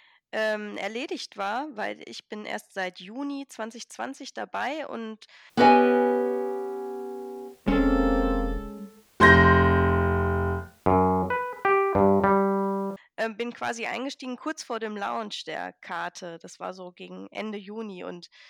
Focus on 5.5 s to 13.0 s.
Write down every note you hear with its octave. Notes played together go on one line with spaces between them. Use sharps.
B3 C#4 G4 B4 D#5 G#5
E1 G#3 A#3 C4 C#4 A4
F1 C6 G6 A#6
F#2
B4
G4
G2
G3